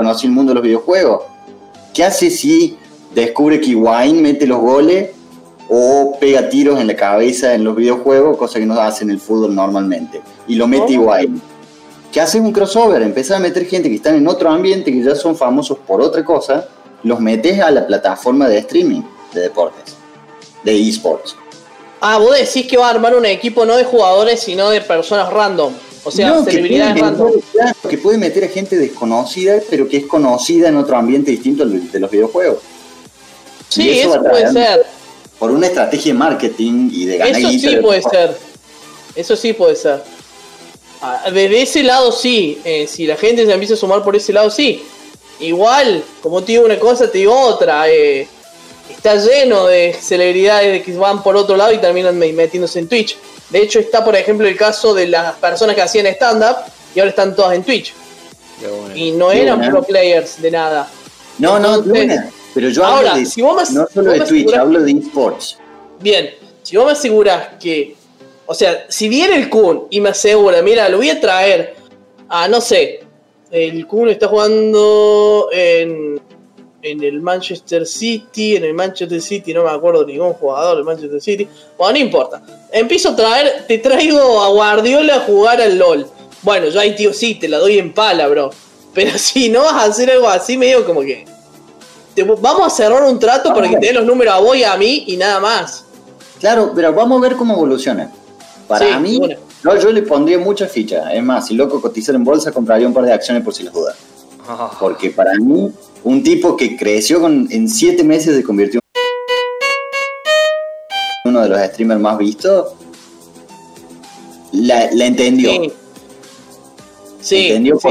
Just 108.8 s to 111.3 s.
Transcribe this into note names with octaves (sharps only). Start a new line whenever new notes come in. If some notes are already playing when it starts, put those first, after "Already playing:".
B4
B4
C#5
C#5
D#5
G5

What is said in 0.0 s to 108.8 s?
conoce el mundo de los videojuegos. ¿Qué hace si descubre que Wine mete los goles o pega tiros en la cabeza en los videojuegos, cosa que no hace en el fútbol normalmente? Y lo mete. Wine. ¿Qué hace un crossover? Empezás a meter gente que están en otro ambiente, que ya son famosos por otra cosa, los metes a la plataforma de streaming de deportes, de esports. Ah, vos decís que va a armar un equipo no de jugadores, sino de personas random. O sea, No, que celebridades puede meter- que puede meter a gente desconocida, pero que es conocida en otro ambiente distinto al de los videojuegos. Sí, eso puede ser. Por una estrategia de marketing y de ganar Eso sí de- puede ser. Eso sí puede ser. Ah, Desde ese lado sí. Eh, si la gente se empieza a sumar por ese lado, sí. Igual, como te digo una cosa, te digo otra. eh, está lleno de celebridades que van por otro lado y terminan me- metiéndose en Twitch. De hecho, está por ejemplo el caso de las personas que hacían stand-up y ahora están todas en Twitch. Y no eran ¿no? pro players de nada. No, no, Entonces, una. Pero yo ahora, hablo de, si vos me- no solo vos de Twitch, hablo de esports. Bien, si vos me aseguras que. O sea, si viene el Kun y me asegura, mira, lo voy a traer a, no sé, el Kun está jugando en. En el Manchester City, en el Manchester City no me acuerdo ningún jugador del Manchester City. Bueno, no importa. Empiezo a traer, te traigo a Guardiola a jugar al LOL. Bueno, yo ahí tío sí, te la doy en pala, bro. Pero si no vas a hacer algo así, medio como que... te- vamos a cerrar un trato para que te den los números a vos y a mí y nada más. Claro, pero vamos a ver cómo evoluciona. Para Sí, mí, bueno. no, yo le pondría mucha ficha. Es más, si loco cotizar en bolsa, compraría un par de acciones por si las dudas. Porque para mí, un tipo que creció con, en 7 meses se convirtió